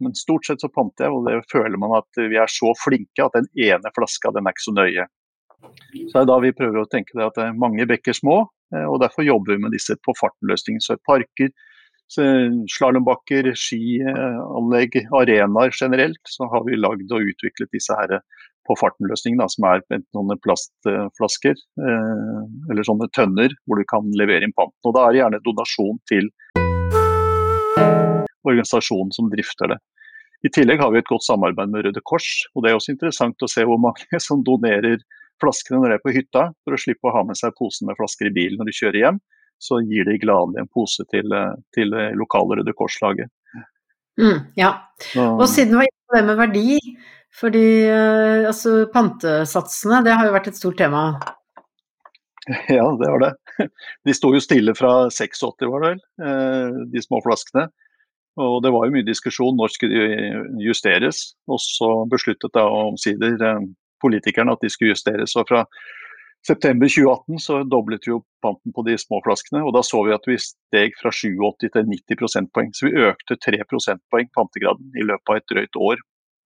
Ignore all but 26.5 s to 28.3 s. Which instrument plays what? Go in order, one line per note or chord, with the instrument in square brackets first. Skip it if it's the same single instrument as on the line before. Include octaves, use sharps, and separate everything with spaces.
[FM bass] F2 [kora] B4
[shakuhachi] A4
[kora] D3 G#3 [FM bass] E3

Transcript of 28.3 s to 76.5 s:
organisasjonen som drifter det. I tillegg har vi et godt samarbeid med Røde Kors. og Det er også interessant å se hvor mange som donerer flaskene når de er på hytta, for å slippe å ha med seg posen med flasker i bilen når de kjører hjem. Så gir de gladelig en pose til, til lokale Røde Kors-laget. Mm, ja, og siden du var inne på det med verdi, fordi uh, altså, pantesatsene det har jo vært et stort tema. Ja, det var det. De sto jo stille fra 86, var det vel, de små flaskene. Og Det var jo mye diskusjon når skulle de justeres. Og så besluttet da omsider eh, politikerne at de skulle justeres. Og fra september 2018 så doblet vi jo panten på de små flaskene. Og da så vi at vi steg fra 87 til 90 prosentpoeng. Så vi økte 3 prosentpoeng pantegraden i løpet av et drøyt år